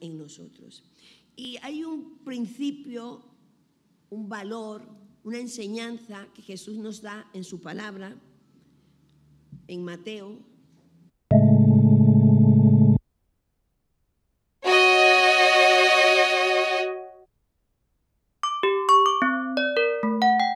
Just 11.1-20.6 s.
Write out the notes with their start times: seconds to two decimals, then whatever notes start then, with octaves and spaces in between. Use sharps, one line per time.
11.31 A2 C#3 G#3 A3
14.66 F#4 C#5 D#5
18.43 D6
18.63 G4
18.89 C#6
19.06 D6
19.22 C4
19.57 D5
19.77 A#4
20.03 A3
20.22 F#5
20.40 G5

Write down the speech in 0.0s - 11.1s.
en nosotros. Y hay un principio, un valor, una enseñanza que Jesús nos da en su palabra, en Mateo,